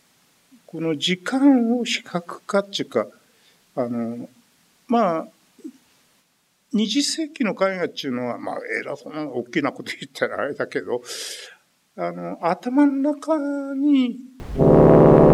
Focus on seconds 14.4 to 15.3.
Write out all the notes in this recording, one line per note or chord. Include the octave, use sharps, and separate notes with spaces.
D2 C3 E3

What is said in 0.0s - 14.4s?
この時間を比較化っていうか、あの、まあ、20世紀の絵画っていうのは、まあ、偉そうな大きなこと言ったらあれだけど、あの、頭の中に